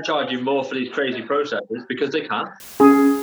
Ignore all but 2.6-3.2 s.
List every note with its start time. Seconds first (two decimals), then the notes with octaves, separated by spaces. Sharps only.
2.80 C#4 G#4